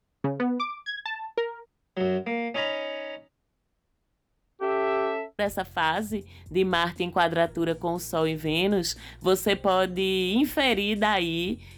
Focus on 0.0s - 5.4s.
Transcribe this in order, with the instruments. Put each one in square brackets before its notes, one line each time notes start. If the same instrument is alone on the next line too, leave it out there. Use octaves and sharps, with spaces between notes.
[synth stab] C#3
B3
D6
G#6
A5
A#4
[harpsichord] F#2 F#3
A#3
C#4 D#4 C#5 A#5 B5
[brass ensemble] C#4 A4 E5 [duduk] G4